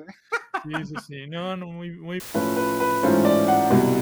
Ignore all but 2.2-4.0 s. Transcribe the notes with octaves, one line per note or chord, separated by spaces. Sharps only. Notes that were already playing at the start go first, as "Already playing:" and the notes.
A2 F3 A3 C#4 F4 B4
B4
B4
G#2 E3 A3 C#4 F4 C5
D5
F#5
C2 B2 G3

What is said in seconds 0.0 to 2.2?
¿eh? Sí, sí, sí. No, no, muy, muy,